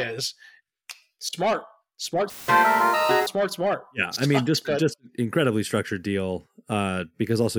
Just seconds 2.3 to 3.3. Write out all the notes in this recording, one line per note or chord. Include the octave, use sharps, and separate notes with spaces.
G3 A3 A#3 F4 C5
A#4 E5
F4 A#4
D#5 A#5 E6
F#4 G#4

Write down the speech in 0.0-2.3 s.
is, smart, smart,